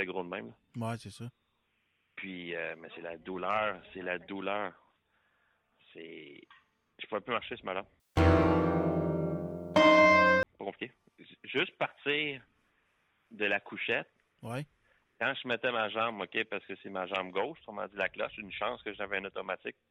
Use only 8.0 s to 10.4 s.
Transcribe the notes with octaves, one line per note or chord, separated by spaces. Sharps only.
F2 D#3 E3 G3
F#2 D#4 C5 C6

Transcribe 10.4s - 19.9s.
Pas compliqué. Juste partir de la couchette, Ouais. Quand je mettais ma jambe, OK, parce que c'est ma jambe gauche, on m'a dit la cloche, une chance que j'avais un automatique.